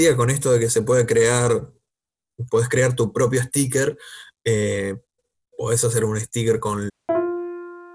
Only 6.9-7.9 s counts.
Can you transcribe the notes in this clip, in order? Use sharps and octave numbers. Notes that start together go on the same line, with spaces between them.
E4
F4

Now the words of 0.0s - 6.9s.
día con esto de que se puede crear, puedes crear tu propio sticker, eh, podés hacer un sticker con